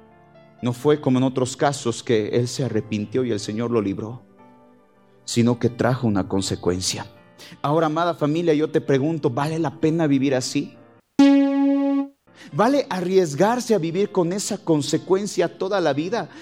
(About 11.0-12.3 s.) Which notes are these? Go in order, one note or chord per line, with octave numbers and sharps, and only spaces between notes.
C#4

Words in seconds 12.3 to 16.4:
¿Vale arriesgarse a vivir con esa consecuencia toda la vida?